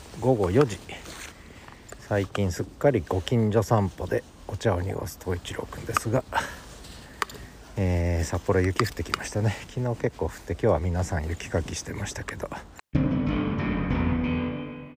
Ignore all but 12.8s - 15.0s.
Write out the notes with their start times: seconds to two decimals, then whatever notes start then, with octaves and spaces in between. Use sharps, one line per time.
12.95 G1 G2 D3 C4
13.11 B3
13.26 G1 G2 D3 A3
13.58 F#1 E2 B2
13.90 F#1 E2 B2 B3
14.24 D3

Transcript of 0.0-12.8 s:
午後4時 最近すっかりご近所散歩でお茶を濁す東一郎くんですが、えー、札幌雪降ってきましたね。昨日結構降って今日は皆さん雪かきしてましたけど